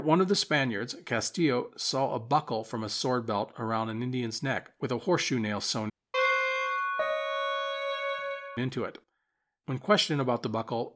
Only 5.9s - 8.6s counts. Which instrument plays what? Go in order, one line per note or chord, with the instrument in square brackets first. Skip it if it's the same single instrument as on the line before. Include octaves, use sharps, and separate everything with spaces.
[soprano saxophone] C5 [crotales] C#6 F#6
[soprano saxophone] C#5 [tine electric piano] D#5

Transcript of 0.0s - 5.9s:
one of the Spaniards, Castillo, saw a buckle from a sword belt around an Indian's neck with a horseshoe nail sewn